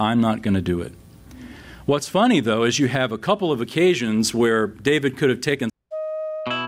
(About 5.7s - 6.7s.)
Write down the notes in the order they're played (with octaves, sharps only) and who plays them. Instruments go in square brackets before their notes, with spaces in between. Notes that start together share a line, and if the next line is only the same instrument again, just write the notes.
[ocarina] D#5
[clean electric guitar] B2 E4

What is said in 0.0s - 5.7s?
I'm not going to do it. What's funny, though, is you have a couple of occasions where David could have taken